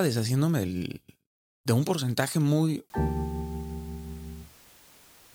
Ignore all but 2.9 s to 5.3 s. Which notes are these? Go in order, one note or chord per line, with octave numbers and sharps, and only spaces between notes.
D2 E3 A#3 G4 G5 A5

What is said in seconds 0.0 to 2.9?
deshaciéndome de un porcentaje muy,